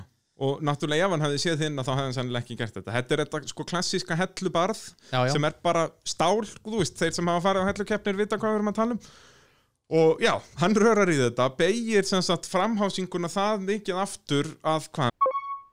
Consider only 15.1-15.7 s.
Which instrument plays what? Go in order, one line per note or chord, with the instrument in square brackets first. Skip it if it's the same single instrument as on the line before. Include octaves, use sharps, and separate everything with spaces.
[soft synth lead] C#6
C5
C#6